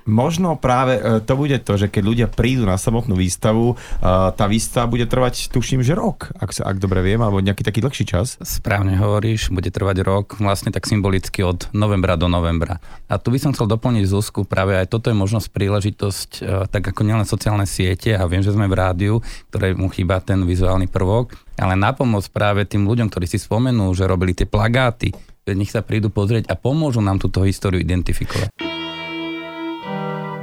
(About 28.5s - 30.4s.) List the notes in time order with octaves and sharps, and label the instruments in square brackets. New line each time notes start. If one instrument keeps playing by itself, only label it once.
[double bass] E2 [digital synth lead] E4 [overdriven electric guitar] A#4
[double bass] D#3 G3 [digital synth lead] B4